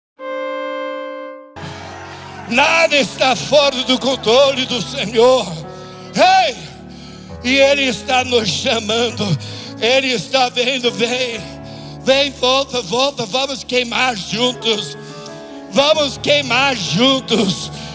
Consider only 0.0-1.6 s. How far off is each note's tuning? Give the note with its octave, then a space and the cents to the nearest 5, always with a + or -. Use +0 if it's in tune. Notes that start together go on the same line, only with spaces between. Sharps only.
D4 +0 C5 +5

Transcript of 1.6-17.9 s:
Nada está fora do controle do Senhor. Ei! E Ele está nos chamando. Ele está vendo, vem, vem, volta, volta. Vamos queimar juntos. Vamos queimar juntos.